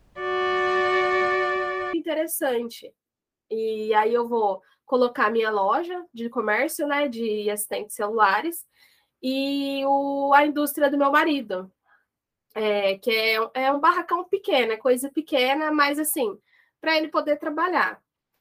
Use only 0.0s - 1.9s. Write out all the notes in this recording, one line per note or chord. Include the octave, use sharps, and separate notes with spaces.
F#4 D5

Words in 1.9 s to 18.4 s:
interessante. E aí eu vou colocar minha loja de comércio, né, de assistentes celulares, e o, a indústria do meu marido, é, que é, é um barracão pequeno, é coisa pequena, mas assim, para ele poder trabalhar.